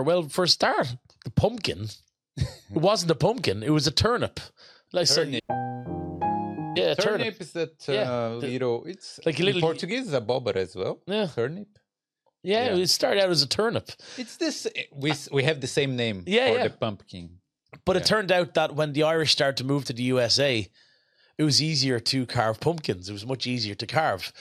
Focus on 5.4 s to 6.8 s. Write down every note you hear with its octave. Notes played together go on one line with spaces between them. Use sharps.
B2 G5
F2 D#3
G#2 F3 G#5
D#3